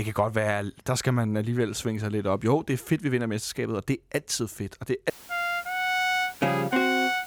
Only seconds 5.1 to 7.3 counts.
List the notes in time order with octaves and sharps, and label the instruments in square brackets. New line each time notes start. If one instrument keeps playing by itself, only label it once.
[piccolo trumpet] F5
F#5
[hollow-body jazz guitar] C#3 F3 G3 [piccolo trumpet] G#4
[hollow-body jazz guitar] C4 F#4 [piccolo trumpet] F#5